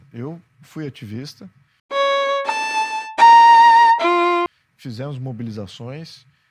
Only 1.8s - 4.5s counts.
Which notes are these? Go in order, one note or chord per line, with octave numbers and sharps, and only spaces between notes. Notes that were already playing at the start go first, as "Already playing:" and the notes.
C#5
A5
A#5
F4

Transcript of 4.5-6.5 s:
fizemos mobilizações,